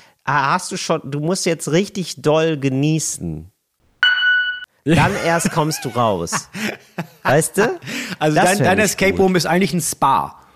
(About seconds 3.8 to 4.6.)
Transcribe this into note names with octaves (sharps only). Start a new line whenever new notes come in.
F#6